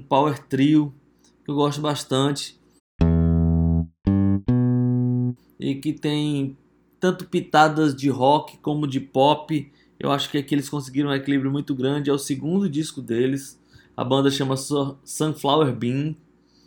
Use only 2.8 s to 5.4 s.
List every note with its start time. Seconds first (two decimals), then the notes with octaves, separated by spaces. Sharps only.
3.01 E2
4.07 G2
4.48 B2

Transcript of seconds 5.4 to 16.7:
e que tem tanto pitadas de rock como de pop. Eu acho que aqui eles conseguiram um equilíbrio muito grande. É o segundo disco deles. A banda chama Sunflower Bean